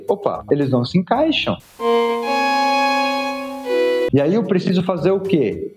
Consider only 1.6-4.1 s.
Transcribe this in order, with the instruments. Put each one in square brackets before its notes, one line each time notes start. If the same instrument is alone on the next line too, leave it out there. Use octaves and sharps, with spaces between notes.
[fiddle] A#3 [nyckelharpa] C6
[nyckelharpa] C4 C#5 [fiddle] G#5
[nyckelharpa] E4 F#4 [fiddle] B4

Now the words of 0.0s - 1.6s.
Opa, eles não se encaixam.